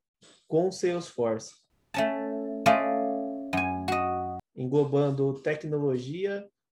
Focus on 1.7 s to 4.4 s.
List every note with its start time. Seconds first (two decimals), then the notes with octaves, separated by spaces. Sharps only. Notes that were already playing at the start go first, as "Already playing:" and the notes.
1.94 A3 C#4 A5
2.66 A3 C#4 F4 D5 D#5 F5
3.53 F#2 G#5
3.88 F#4 D#5